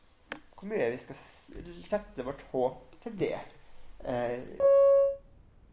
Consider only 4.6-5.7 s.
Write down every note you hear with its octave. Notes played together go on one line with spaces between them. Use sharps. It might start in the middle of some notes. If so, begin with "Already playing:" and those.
Already playing: C#5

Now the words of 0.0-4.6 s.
hvor mye vi skal sette vårt håp til det eh,